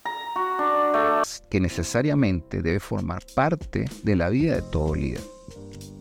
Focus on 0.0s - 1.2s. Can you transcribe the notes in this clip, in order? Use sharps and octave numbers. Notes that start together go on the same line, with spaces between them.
A#5
F#4
D4
A3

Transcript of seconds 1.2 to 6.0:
que necesariamente debe formar parte de la vida de todo líder.